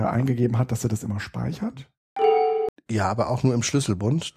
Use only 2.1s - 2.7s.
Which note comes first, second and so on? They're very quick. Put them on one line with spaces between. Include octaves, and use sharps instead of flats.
G5 A4 G#4 F#5